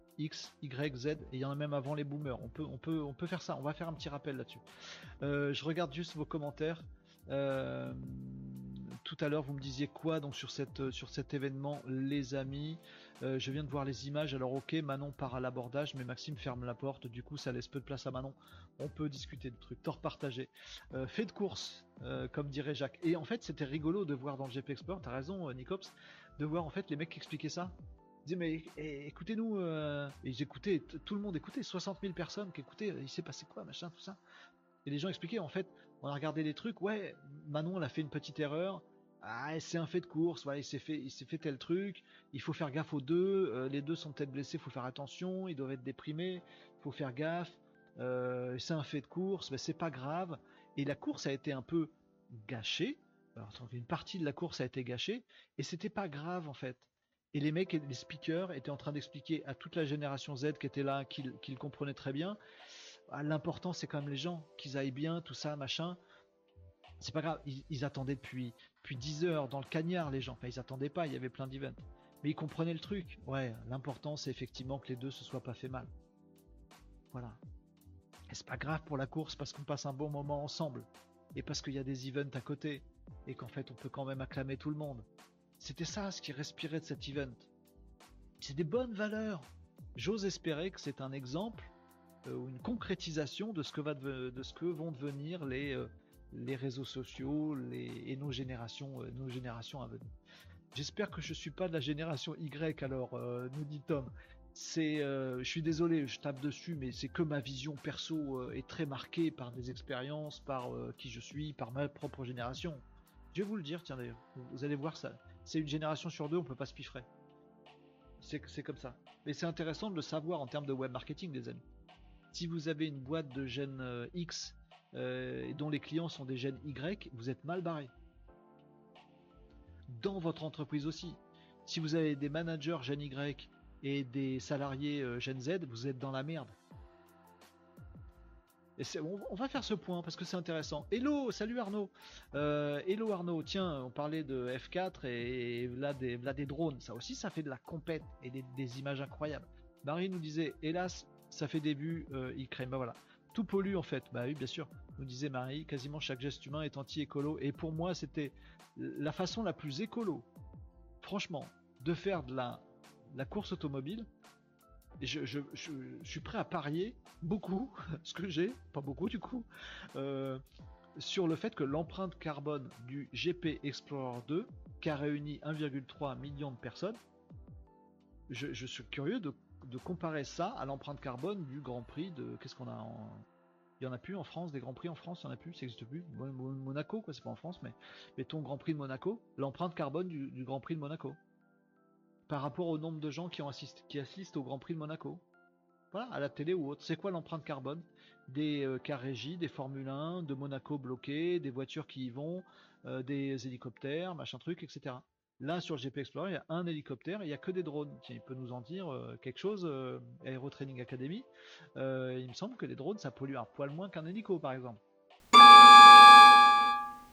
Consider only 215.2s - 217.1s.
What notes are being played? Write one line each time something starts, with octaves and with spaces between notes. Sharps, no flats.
G#5 D6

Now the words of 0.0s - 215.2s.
X, Y, Z, et il y en a même avant les boomers. On peut, faire ça. On va faire un petit rappel là-dessus. Euh, je regarde juste vos commentaires. Euh, tout à l'heure, vous me disiez quoi donc sur cette, sur cet événement, les amis? Euh, je viens de voir les images. Alors ok, Manon part à l'abordage, mais Maxime ferme la porte. Du coup, ça laisse peu de place à Manon. On peut discuter de trucs, tort partagé. fait de course, comme dirait Jacques. Et en fait, c'était rigolo de voir dans le GP Explorer. T'as raison, Nicops, de voir en fait les mecs qui expliquaient ça disait mais écoutez-nous euh, et j'écoutais tout le monde écoutait 60 000 personnes qui écoutaient il s'est passé quoi machin tout ça. Et les gens expliquaient en fait on a regardé les trucs ouais Manon elle a fait une petite erreur. Ah c'est un fait de course voilà il s'est fait il s'est fait tel truc il faut faire gaffe aux deux euh, les deux sont peut-être blessés faut faire attention ils doivent être déprimés faut faire gaffe euh, c'est un fait de course mais c'est pas grave. Et la course a été un peu gâchée. Alors, une partie de la course a été gâchée et c'était pas grave en fait et les mecs, les speakers étaient en train d'expliquer à toute la génération Z qui était là, qu'ils comprenaient très bien. Ah, l'important, c'est quand même les gens, qu'ils aillent bien, tout ça, machin. C'est pas grave, ils, attendaient depuis, depuis 10 heures dans le cagnard, les gens. Enfin, ils attendaient pas, il y avait plein d'events. Mais ils comprenaient le truc. Ouais, l'important, c'est effectivement que les deux se soient pas fait mal. Voilà. Et c'est pas grave pour la course parce qu'on passe un bon moment ensemble. Et parce qu'il y a des events à côté. Et qu'en fait, on peut quand même acclamer tout le monde. C'était ça ce qui respirait de cet event. C'est des bonnes valeurs. J'ose espérer que c'est un exemple euh, ou une concrétisation de ce que, vont devenir les, euh, réseaux sociaux et nos générations, euh, nos générations à venir. J'espère que je suis pas de la génération Y alors, nous dit Tom. Je suis désolé, je tape dessus, mais c'est que ma vision perso est très marquée par des expériences, par qui je suis, par ma propre génération. Je vais vous le dire, tiens d'ailleurs, vous allez voir ça. C'est une génération sur deux, on peut pas se piffrer. C'est comme ça. Et c'est intéressant de le savoir en termes de web marketing, les amis. Si vous avez une boîte de gènes euh, X euh, dont les clients sont des gènes Y, vous êtes mal barré. Dans votre entreprise aussi. Si vous avez des managers gènes Y et des salariés euh, Z, vous êtes dans la merde on, va faire ce point parce que c'est intéressant. Hello, salut Arnaud. Euh, hello Arnaud, tiens, on parlait de F4 et, là, des, des drones. Ça aussi, ça fait de la compète et des, images incroyables. Marie nous disait, hélas, ça fait début, euh, il crée. Bah voilà, tout pollue en fait. Bah oui, bien sûr. nous disait Marie. Quasiment chaque geste humain est anti-écolo. Et pour moi, c'était la façon la plus écolo, franchement, de faire de la course automobile. Je, suis prêt à parier beaucoup, ce que j'ai, pas beaucoup du coup, euh, sur le fait que l'empreinte carbone du GP Explorer 2, qui a réuni 1,3 million de personnes, je, suis curieux de, comparer ça à l'empreinte carbone du Grand Prix de. Qu'est-ce qu'on a en. Il y en a plus en France, des Grands Prix en France, il y en a plus, ça n'existe plus. Monaco, quoi, c'est pas en France, mais mettons Grand Prix de Monaco, l'empreinte carbone du, Grand Prix de Monaco. Par rapport au nombre de gens qui, assistent au Grand Prix de Monaco. Voilà, à la télé ou autre. C'est quoi l'empreinte carbone? Des euh, des Formule 1, de Monaco bloqués, des voitures qui y vont, euh, des hélicoptères, machin truc, etc. Là, sur le GP Explorer, il y a un hélicoptère, il n'y a que des drones. Tiens, il peut nous en dire euh, quelque chose, euh, Aero Training Academy. Il me semble que les drones, ça pollue un poil moins qu'un hélico, par exemple.